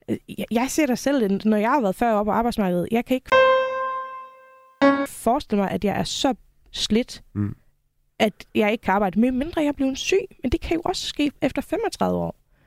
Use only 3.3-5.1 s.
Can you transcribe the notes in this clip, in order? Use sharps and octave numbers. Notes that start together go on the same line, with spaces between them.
C5
C#4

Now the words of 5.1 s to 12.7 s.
forestille mig, at jeg er så slidt, mm at jeg ikke kan arbejde med, mindre jeg bliver syg. Men det kan jo også ske efter 35 år.